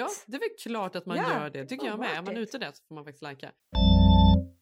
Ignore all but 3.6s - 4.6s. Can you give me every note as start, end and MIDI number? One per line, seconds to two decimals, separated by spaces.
3.75 4.34 33
3.75 4.36 41
3.75 4.36 53
3.75 4.36 55
3.75 4.34 81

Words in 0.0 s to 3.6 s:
Ja, det är väl klart att man Ja, gör det. tycker jag med. Är man oartigt. ute där så får man faktiskt lajka.